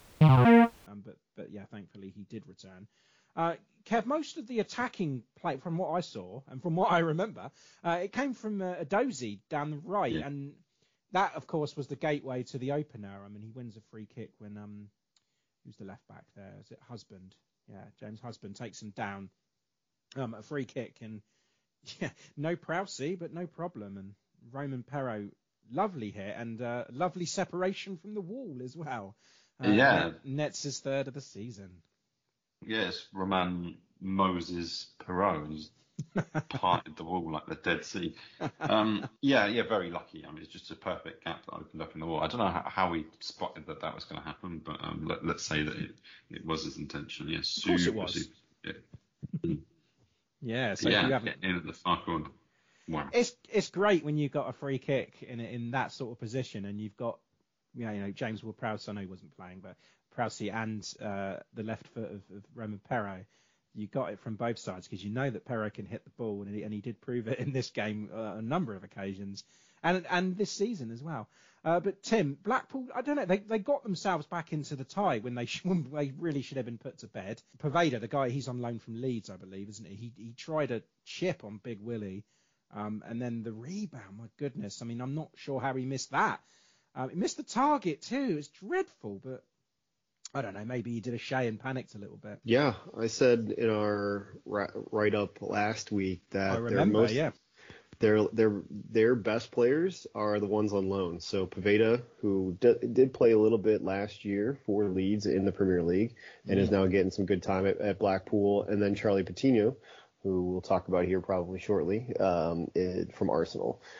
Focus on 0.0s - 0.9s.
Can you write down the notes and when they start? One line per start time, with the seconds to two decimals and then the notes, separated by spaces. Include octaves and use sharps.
0.21 D#3
0.29 C3
0.37 B2
0.45 A#3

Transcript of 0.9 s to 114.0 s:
Um, but but yeah, thankfully he did return. Uh, Kev, most of the attacking play, from what I saw and from what I remember, uh, it came from uh, Edozie down the right, yeah. and that, of course, was the gateway to the opener. I mean, he wins a free kick when um, who's the left back there? Is it Husband? Yeah, James Husband takes him down, um, a free kick, and yeah, no Prowsey, but no problem, and Romain Perraud, lovely hit and uh, lovely separation from the wall as well. Uh, yeah, nets his third of the season. Yes, Roman Moses Perraud. He's parted the wall like the Dead Sea. Um, yeah, yeah, very lucky. I mean, it's just a perfect gap that opened up in the wall. I don't know how, how he spotted that that was going to happen, but um, let, us say that it, it was his intention. Yes, of course it was. Super, yeah. yeah, so yeah, you haven't... in at the far corner. Wow. It's it's great when you've got a free kick in in that sort of position, and you've got you know, you know James Ward-Prowse. I know he wasn't playing, but Prowsey and uh, the left foot of, of Romain Perraud, you got it from both sides because you know that Perraud can hit the ball, and he, and he did prove it in this game uh, a number of occasions. and and this season as well. Uh, but Tim, Blackpool, I don't know, they they got themselves back into the tie when they sh- when they really should have been put to bed. Poveda, the guy, he's on loan from Leeds, I believe, isn't he? He he tried a chip on Big Willie, um, and then the rebound. My goodness, I mean, I'm not sure how he missed that. Um, he missed the target too. It's dreadful, but I don't know. Maybe he did a shay and panicked a little bit. Yeah, I said in our write up last week that I remember, most, yeah. Their their their best players are the ones on loan. So Poveda, who d- did play a little bit last year for Leeds in the Premier League, and is now getting some good time at, at Blackpool, and then Charlie Patino, who we'll talk about here probably shortly, um, it, from Arsenal.